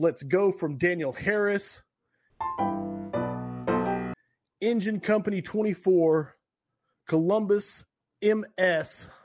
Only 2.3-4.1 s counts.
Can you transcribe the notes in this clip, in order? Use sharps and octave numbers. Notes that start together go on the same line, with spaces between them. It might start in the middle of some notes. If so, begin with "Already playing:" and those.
A5 C6
G1 G2 E3 G5 B5
B1 B2 B4 D5
B1 B2 A4 C5
G4